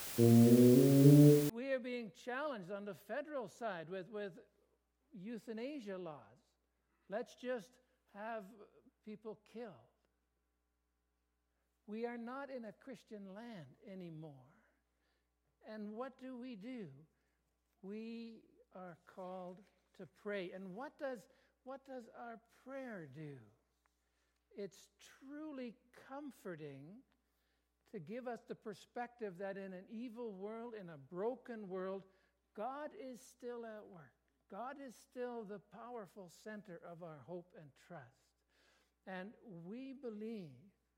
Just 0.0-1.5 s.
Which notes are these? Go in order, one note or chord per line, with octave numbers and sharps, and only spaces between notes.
A#2
B2
C#3
D3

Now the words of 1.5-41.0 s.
we are being challenged on the federal side with, with euthanasia laws. Let's just have people killed. We are not in a Christian land anymore. And what do we do? We are called to pray. And what does, what does our prayer do? It's truly comforting to give us the perspective that in an evil world, in a broken world, God is still at work. God is still the powerful center of our hope and trust. And we believe